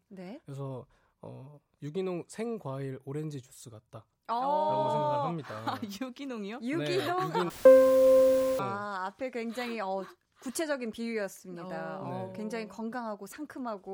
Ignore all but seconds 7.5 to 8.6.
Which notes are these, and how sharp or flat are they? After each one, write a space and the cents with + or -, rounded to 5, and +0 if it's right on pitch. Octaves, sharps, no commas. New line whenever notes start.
C4 +30 C5 +0